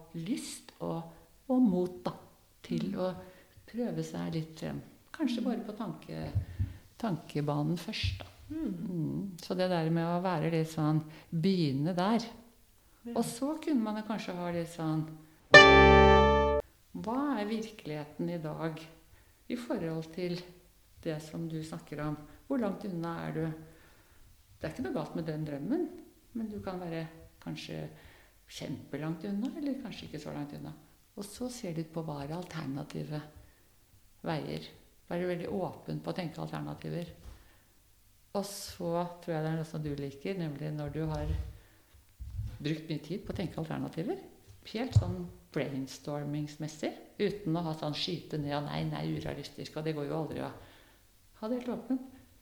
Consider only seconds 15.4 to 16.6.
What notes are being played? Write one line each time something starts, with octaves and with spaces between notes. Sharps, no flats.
C#2 G4 A4 D5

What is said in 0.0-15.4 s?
lyst og, og mot da, til å prøve seg litt frem. Kanskje bare på tanke, tankebanen først. da. Mm. Så det der med å være litt sånn Begynne der. Og så kunne man kanskje ha litt sånn